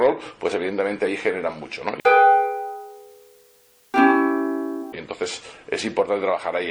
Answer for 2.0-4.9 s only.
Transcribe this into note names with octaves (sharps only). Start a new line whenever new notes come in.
G#4 B4 G5
C#4 E4 G4